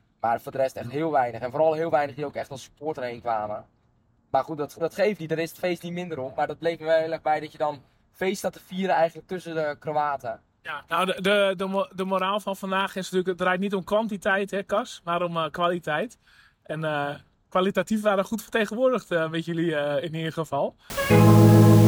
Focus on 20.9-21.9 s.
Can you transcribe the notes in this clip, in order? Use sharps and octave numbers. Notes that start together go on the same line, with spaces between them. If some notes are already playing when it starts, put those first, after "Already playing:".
C#5
A2 E3 G#3 G#4 B4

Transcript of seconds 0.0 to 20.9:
Maar voor de rest echt heel weinig. En vooral heel weinig die ook echt als supporter heen kwamen. Maar goed, dat, dat geeft niet. Daar is het feest niet minder op. Maar dat bleef me wel heel erg bij dat je dan feest staat te vieren eigenlijk tussen de Kroaten. Ja, nou, de, de, de, de moraal van vandaag is natuurlijk, het draait niet om kwantiteit, hè, Cas, maar om eh, kwaliteit. En eh, kwalitatief waren goed vertegenwoordigd eh, met jullie eh, in ieder geval.